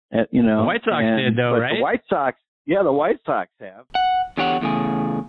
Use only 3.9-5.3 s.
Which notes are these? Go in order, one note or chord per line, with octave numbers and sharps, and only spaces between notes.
F#5
E2 D3 G4 C#5 F#5
E2 A2 C#3 G#4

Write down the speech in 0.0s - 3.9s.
At you know, The White Sox and- did, though, right? The White Sox, yeah, the White Sox have.